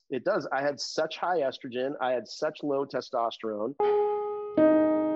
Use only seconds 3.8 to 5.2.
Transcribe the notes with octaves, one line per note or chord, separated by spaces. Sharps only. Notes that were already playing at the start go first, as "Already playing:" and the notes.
Already playing: G#4
D#4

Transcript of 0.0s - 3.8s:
It does. I had such high estrogen. I had such low testosterone.